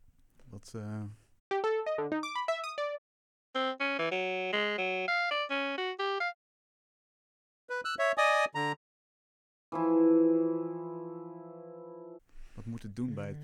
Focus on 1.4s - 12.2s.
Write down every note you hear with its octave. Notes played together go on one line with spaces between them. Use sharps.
G4
A4
D#5
D3
D#4
D6
B5
E5
D#6
D5
C4
C#4
E3
F#3
G#3
F#3
F5
D5
C#4
F#4
G4
F5
B4
E6 F#6
C#5 E5
D5 D#5 G#5 D#6
D3 A#5
E3 F3 E4